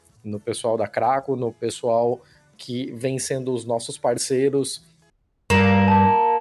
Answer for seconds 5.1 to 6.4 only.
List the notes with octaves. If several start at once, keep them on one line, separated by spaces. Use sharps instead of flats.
G2 A#3 E7 F#7
A5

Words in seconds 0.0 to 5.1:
no pessoal da Craco, no pessoal que vem sendo os nossos parceiros